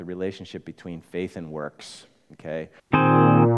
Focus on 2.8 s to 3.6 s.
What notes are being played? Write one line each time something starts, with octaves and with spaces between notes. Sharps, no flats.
A#2 D#3 C4 G#4 C5